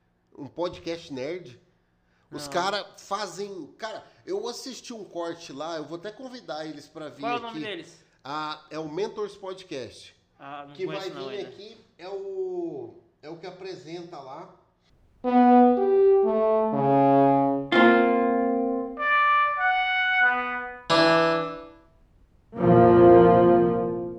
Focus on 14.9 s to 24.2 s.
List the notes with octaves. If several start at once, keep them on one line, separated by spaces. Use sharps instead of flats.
B3
G4
A3
C#3
A#3 C4 F4
D5
F#5
B3
E3 D4
C2 F2 A#2 F3 A#3